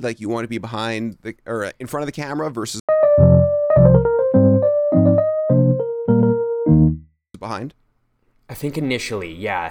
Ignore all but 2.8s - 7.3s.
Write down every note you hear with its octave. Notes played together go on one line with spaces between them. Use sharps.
D#5
D5
F2 C3 F3
D#5
C2 C3 F3 D5
C5
A#4
A#4
C5
G#2 G3 C4 C5
D5
G#2 F3 C4 D#4 D#5
D5
D#5
C3 F3 A#3 D4 C5
A#4
A#2 G3 A#3 A#4
A#4
D#2 D#3 A#3 D#4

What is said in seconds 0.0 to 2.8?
Like you want to be behind the or uh, in front of the camera versus